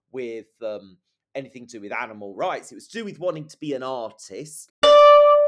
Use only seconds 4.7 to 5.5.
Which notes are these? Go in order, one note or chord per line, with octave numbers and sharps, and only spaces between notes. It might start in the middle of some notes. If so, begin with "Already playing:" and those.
D5